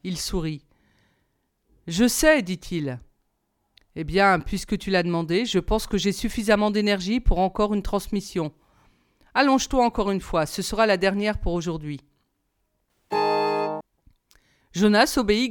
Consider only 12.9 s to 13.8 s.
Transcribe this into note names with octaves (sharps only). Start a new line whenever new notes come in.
D#3 G#3 G#4 A5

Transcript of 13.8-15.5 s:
Jonas obéit